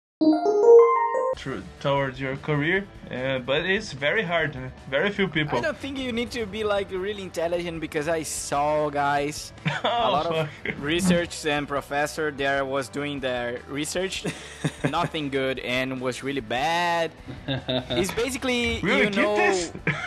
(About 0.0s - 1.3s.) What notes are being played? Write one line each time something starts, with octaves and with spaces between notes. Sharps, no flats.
D#4
F5
G#4
A#4
C6
A#5
C5